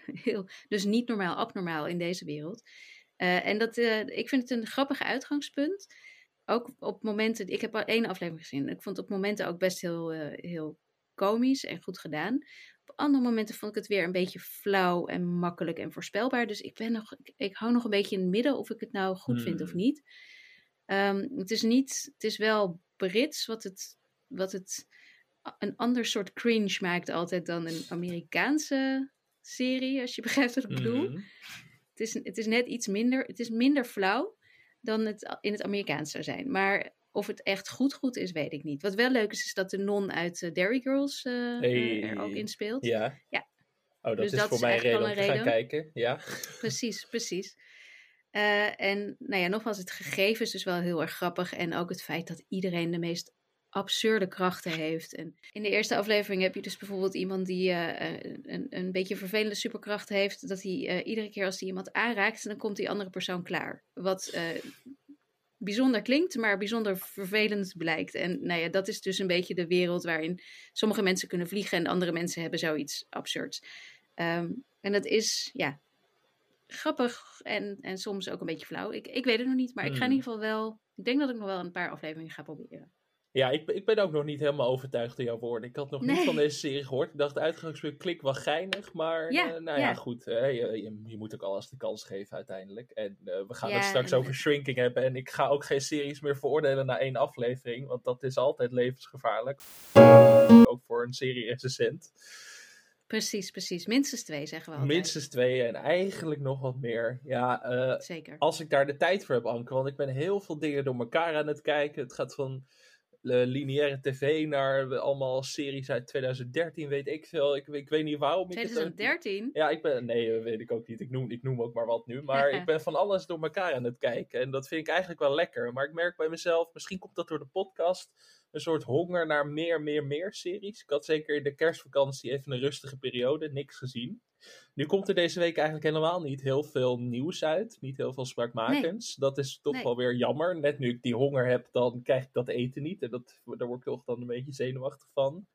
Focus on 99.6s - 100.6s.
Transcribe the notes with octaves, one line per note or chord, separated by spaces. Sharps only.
B2 A#3 D#4 G#4 C#5
A#3